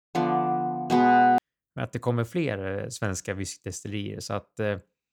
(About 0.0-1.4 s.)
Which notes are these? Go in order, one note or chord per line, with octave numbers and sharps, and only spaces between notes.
D3 F3 B3 D5
B2 G#3 B3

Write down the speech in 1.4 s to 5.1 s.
Men att det kommer fler eh, svenska whiskydestillerier så att eh,